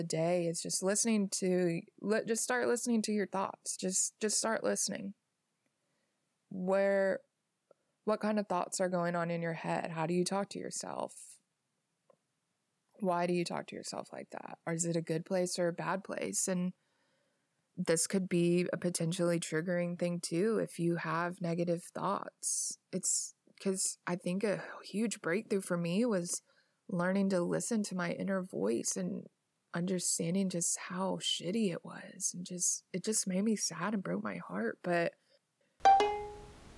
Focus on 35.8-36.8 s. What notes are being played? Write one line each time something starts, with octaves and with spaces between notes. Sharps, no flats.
G5
G#4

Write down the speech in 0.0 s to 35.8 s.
the day, is just listening to, let, just start listening to your thoughts. Just, just start listening. Where, what kind of thoughts are going on in your head? How do you talk to yourself? Why do you talk to yourself like that? Or is it a good place or a bad place? And this could be a potentially triggering thing too if you have negative thoughts. It's because I think a huge breakthrough for me was learning to listen to my inner voice and understanding just how shitty it was and just it just made me sad and broke my heart but